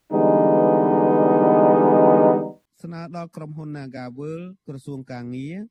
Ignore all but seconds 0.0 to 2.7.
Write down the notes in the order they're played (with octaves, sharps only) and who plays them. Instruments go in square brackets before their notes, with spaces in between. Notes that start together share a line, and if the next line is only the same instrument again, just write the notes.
[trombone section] D3 E3 G3 G#3 B3 D#4